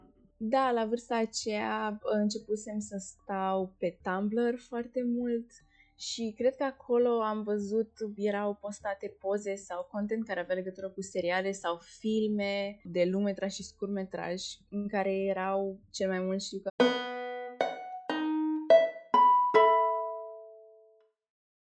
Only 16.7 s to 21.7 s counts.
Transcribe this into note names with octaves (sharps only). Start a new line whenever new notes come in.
B3
F#5
D#4
E5
B5
A4 E5 B5